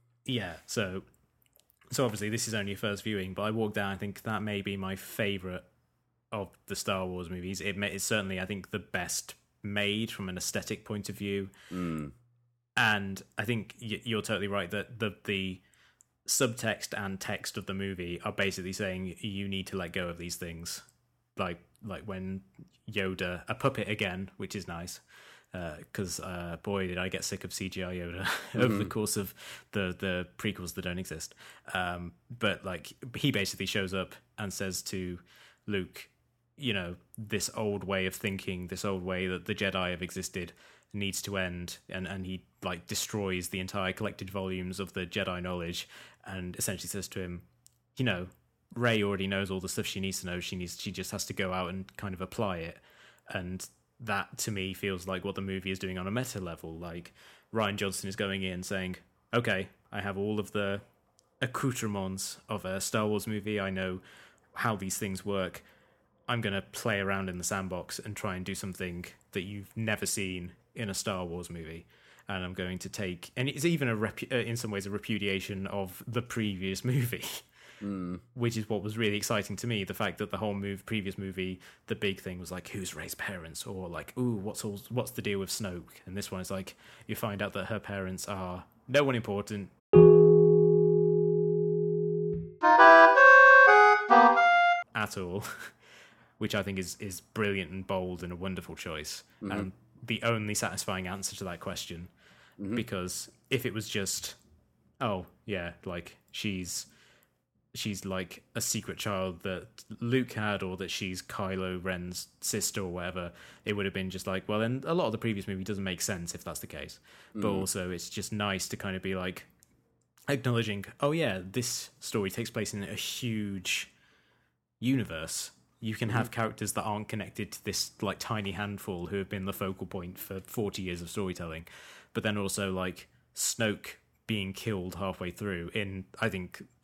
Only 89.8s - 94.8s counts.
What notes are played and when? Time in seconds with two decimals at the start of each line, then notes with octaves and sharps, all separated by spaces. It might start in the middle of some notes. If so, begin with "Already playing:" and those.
89.93 E3 F#4 G#4
92.62 D#4 F4
92.78 E4 G4 B4
93.16 C5 C#5
93.67 G#4 F#5
94.10 A#3 B3 G4
94.36 F5